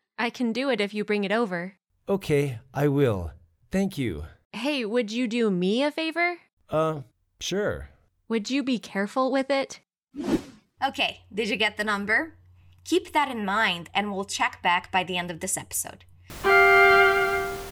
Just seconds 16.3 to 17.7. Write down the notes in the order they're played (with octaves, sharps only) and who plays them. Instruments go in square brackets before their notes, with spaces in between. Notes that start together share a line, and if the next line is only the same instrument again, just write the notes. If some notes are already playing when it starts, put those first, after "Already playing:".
[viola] G4 F5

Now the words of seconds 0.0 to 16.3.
I can do it if you bring it over. Okay, I will. Thank you. Hey, would you do me a favor? Uh, sure. Would you be careful with it? Okay, did you get the number? Keep that in mind and we'll check back by the end of this episode.